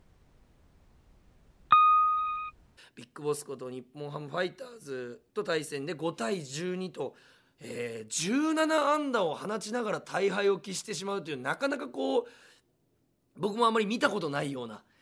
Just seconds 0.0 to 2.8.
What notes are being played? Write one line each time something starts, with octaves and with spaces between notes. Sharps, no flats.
D#6